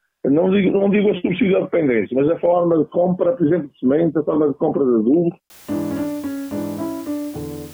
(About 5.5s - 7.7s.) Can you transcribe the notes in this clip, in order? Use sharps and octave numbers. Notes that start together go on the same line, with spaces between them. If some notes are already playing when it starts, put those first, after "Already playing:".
G#2 E3 D4
C#4
D4
C#4
G#2 E3 D4
C#4 E4
D4
E2 D3 D4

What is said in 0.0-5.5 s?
não digo, não digo a subsídio da dependência, mas a forma de compra, por exemplo, de semente, a forma de compra de adubo,